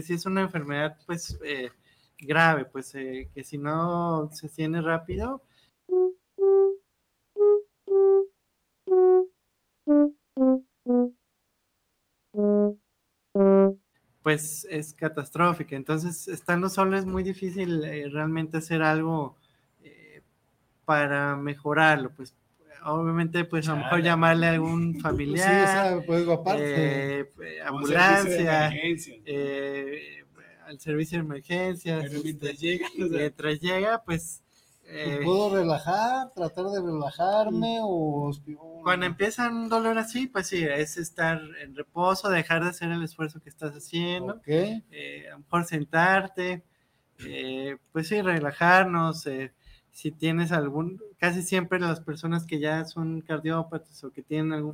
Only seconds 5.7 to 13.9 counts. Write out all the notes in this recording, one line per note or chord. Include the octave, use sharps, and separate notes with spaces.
F#4
G4
G#4
G4
F#4
D4
C4
B3
G#3
G3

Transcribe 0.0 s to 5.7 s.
si es una enfermedad pues eh, grave, pues eh, que si no se tiene rápido,